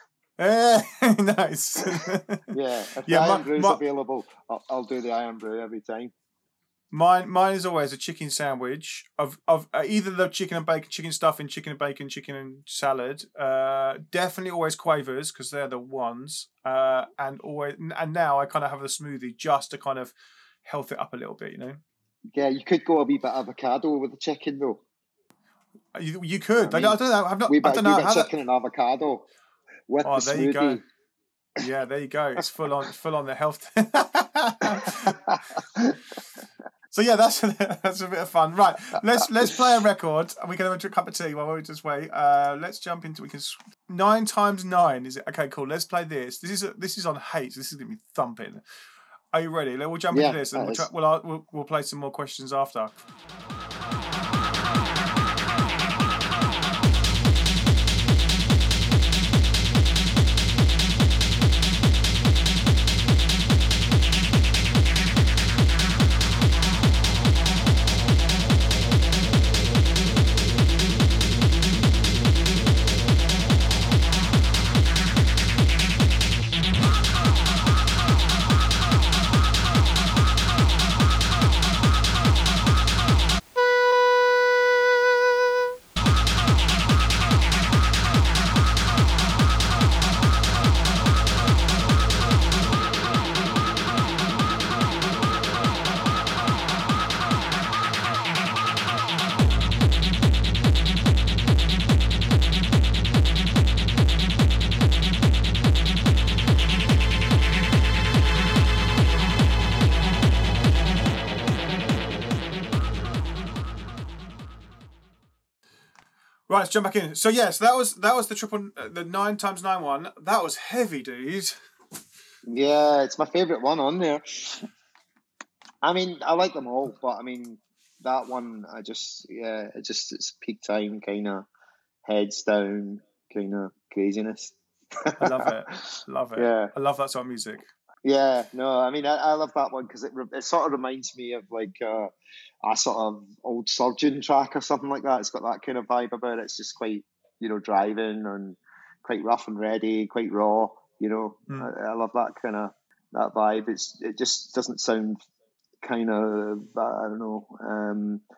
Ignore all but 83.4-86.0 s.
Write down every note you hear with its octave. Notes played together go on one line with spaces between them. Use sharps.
B4
B4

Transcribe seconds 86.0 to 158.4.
Right, let's jump back in. So yes, that was that was the triple, uh, the nine times nine one. That was heavy, dude. Yeah, it's my favourite one on there. I mean, I like them all, but I mean, that one, I just, yeah, it just, it's peak time kind of heads down kind of craziness. I love it. Love it. Yeah. I love that sort of music. Yeah, no, I mean, I, I love that one because it, it sort of reminds me of like uh, a sort of old surgeon track or something like that. It's got that kind of vibe about it. It's just quite, you know, driving and quite rough and ready, quite raw. You know, Mm. I, I love that kind of that vibe. It's it just doesn't sound kind of I don't know um,